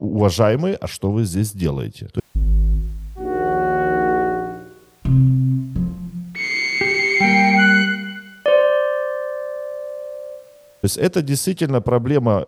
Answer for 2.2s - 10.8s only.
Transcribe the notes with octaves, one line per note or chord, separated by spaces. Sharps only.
G#1
A#1 D#2 F#4
C3
F3
C7 C#7
G4
G3 A#3 G5
F#6
C5 D5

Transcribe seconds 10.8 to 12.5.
есть это действительно проблема